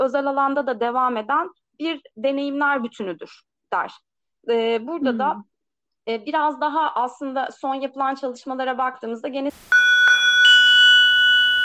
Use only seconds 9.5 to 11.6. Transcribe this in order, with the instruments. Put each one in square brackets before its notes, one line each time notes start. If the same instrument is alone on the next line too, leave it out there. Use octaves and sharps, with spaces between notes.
[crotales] F#6
F#6
F#7